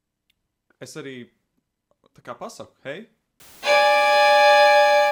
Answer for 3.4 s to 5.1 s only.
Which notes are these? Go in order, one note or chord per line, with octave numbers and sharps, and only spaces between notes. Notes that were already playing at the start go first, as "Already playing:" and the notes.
D5 G#5